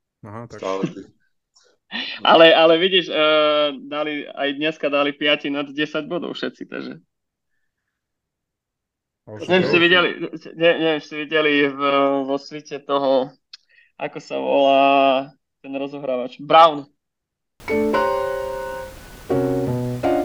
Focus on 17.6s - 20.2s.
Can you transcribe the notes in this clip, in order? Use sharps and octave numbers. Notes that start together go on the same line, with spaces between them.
A3 D4 A4 C#7
G4 C5 C#5 A#5 C6 F#6
C3 C#4 F#4 A#4
B2
C#4 D4 F4 D#5 F5 F#5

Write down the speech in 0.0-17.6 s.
Aha, tak. stále... Ale, ale vidíš, uh, dali, aj dneska dali 5 nad 10 bodov všetci, takže Neviem, ste videli, ne, neviem, či ste videli v, vo svite toho, ako sa volá ten rozohrávač. Brown.